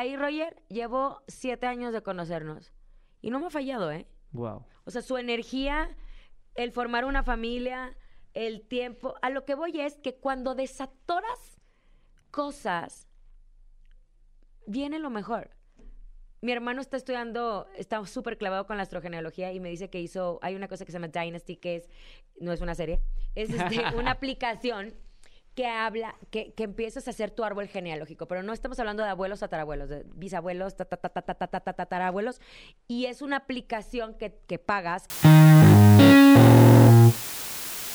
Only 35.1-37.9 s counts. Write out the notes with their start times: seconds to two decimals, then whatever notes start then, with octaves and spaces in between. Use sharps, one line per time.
35.25 D#3
35.62 G#2
35.99 C#4
36.35 A#2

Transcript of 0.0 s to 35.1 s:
ahí, Roger, llevo siete años de conocernos. Y no me ha fallado, ¿eh? Wow. O sea, su energía, el formar una familia, el tiempo. A lo que voy es que cuando desatoras cosas, viene lo mejor. Mi hermano está estudiando, está súper clavado con la astrogenealogía y me dice que hizo, hay una cosa que se llama Dynasty, que es, no es una serie, es este, una aplicación que habla, que, que empiezas a hacer tu árbol genealógico, pero no estamos hablando de abuelos, tatarabuelos, de bisabuelos, tatarabuelos, y es una aplicación que, que pagas